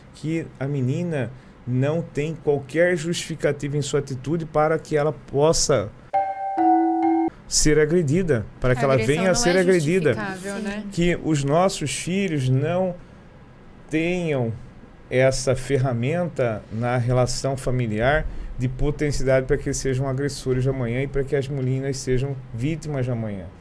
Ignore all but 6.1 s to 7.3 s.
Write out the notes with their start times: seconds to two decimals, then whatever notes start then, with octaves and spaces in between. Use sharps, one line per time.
6.13 D5 G5
6.57 E4 F#5
7.03 E4 G5